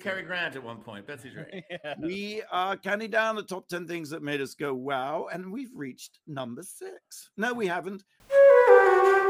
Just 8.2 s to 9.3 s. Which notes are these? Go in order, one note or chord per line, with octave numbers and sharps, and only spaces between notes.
C#5
B4
G4
F#4
G4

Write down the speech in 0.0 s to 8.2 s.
Cary Grant at one point. Betsy Drake. yeah. We are counting down the top 10 things that made us go wow, and we've reached number six. No, we haven't.